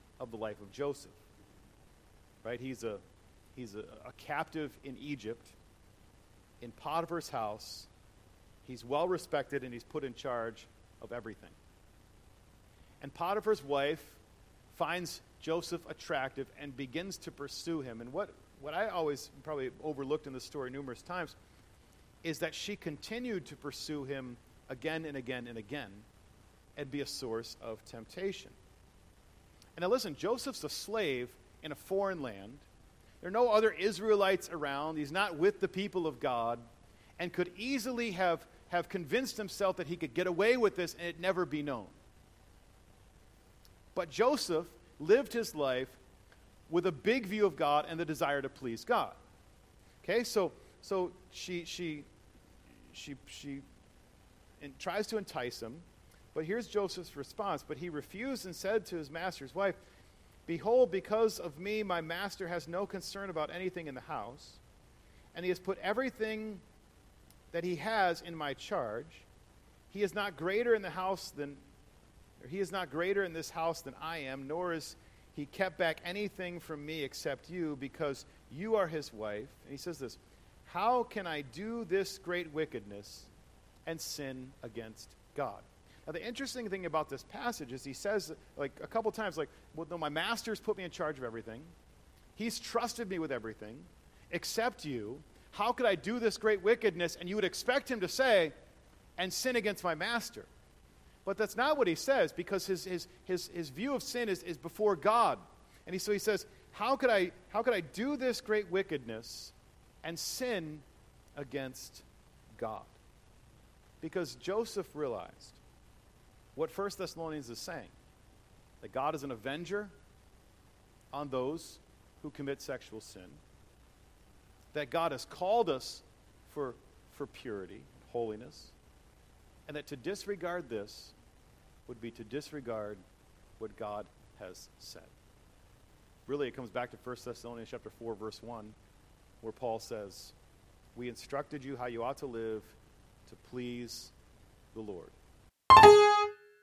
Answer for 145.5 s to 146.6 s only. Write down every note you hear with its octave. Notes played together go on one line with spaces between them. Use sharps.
C6
A5
G#4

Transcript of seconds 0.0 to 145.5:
of the life of Joseph. Right? He's a, he's a, a captive in Egypt in Potiphar's house. He's well respected and he's put in charge of everything. And Potiphar's wife finds Joseph attractive and begins to pursue him. And what, what I always probably overlooked in the story numerous times is that she continued to pursue him again and again and again and be a source of temptation. And now listen, Joseph's a slave in a foreign land. There are no other Israelites around. He's not with the people of God and could easily have, have convinced himself that he could get away with this and it never be known. But Joseph lived his life with a big view of God and the desire to please God. Okay, so so she she she she tries to entice him, but here's Joseph's response. But he refused and said to his master's wife, Behold, because of me, my master has no concern about anything in the house, and he has put everything that he has in my charge. He is not greater in the house than or he is not greater in this house than I am, nor is he kept back anything from me except you, because you are his wife. And he says this How can I do this great wickedness and sin against God? Now, the interesting thing about this passage is he says, like, a couple times, like, well, no, my master's put me in charge of everything. He's trusted me with everything, except you. How could I do this great wickedness? And you would expect him to say, and sin against my master. But that's not what he says because his, his, his, his view of sin is, is before God. And he, so he says, how could, I, how could I do this great wickedness and sin against God? Because Joseph realized what 1 Thessalonians is saying that God is an avenger on those who commit sexual sin, that God has called us for, for purity, holiness, and that to disregard this would be to disregard what God has said. Really, it comes back to 1 Thessalonians chapter 4, verse 1, where Paul says, We instructed you how you ought to live to please the Lord.